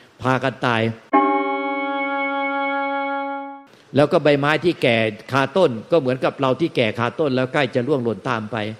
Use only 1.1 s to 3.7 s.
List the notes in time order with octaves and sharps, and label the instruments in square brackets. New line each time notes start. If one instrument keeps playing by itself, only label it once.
[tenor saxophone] C#4 [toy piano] D4 G4 E5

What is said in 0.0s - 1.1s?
พากันตาย